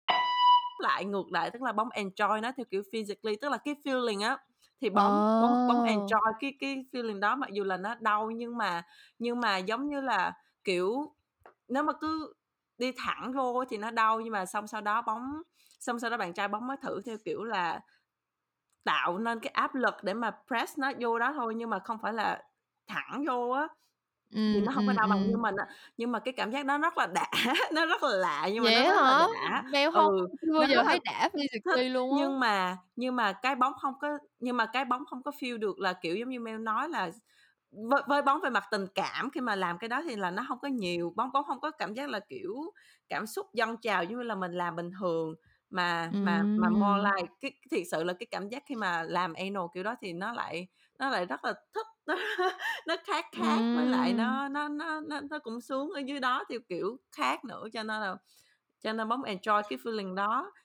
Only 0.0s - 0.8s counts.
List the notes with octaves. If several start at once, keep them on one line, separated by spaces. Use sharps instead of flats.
B5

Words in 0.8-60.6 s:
lại ngược lại tức là bóng enjoy nó theo kiểu physically tức là cái feeling á thì bóng oh. bóng bóng enjoy cái cái feeling đó mặc dù là nó đau nhưng mà nhưng mà giống như là kiểu nếu mà cứ đi thẳng vô thì nó đau nhưng mà xong sau đó bóng xong sau đó bạn trai bóng mới thử theo kiểu là tạo nên cái áp lực để mà press nó vô đó thôi nhưng mà không phải là thẳng vô á. Thì nó không có đau bằng như mình á. Nhưng mà cái cảm giác đó rất là đã nó rất là lạ nhưng mà Vậy nó rất hả? là đã. Mèo không ừ, bao giờ thấy đã physically luôn nhưng mà nhưng mà cái bóng không có nhưng mà cái bóng không có feel được là kiểu giống như Mel nói là với, với bóng về mặt tình cảm khi mà làm cái đó thì là nó không có nhiều bóng bóng không có cảm giác là kiểu cảm xúc dâng trào giống như là mình làm bình thường mà mà mà more like cái thiệt sự là cái cảm giác khi mà làm anal kiểu đó thì nó lại nó lại rất là thích nó nó khác khác với lại nó nó nó nó nó cũng xuống ở dưới đó theo kiểu khác nữa cho nên là cho nên bóng enjoy cái feeling đó.